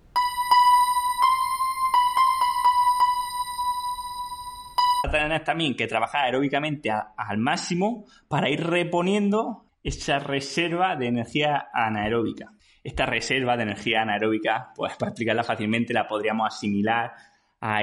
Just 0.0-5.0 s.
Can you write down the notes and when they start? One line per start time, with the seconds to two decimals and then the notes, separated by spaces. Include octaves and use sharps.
0.16 B5
0.51 B5
1.22 C6
1.94 B5
2.17 C6
2.41 B5
2.65 B5
3.00 B5
4.78 B5